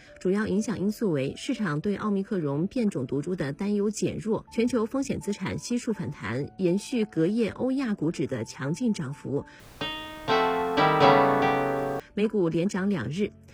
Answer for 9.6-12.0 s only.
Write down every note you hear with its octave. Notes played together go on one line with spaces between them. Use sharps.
D#4
F3 A3 C4 F#4 E5
D#3 G3 D#4 E4
C#3 F#3 G3 A3 B3
F#3 G4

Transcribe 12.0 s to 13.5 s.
美股连涨两日。